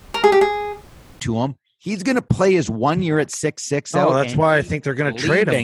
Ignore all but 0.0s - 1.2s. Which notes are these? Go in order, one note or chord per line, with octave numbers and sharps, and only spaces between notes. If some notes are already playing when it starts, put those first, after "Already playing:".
A#4
G#4
G4
G#4